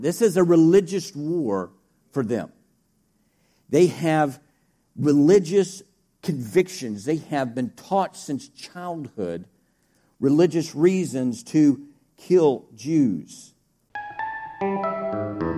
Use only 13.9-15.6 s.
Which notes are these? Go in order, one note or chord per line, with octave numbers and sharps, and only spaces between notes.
G#5
A5
G3
E5
G#2
E2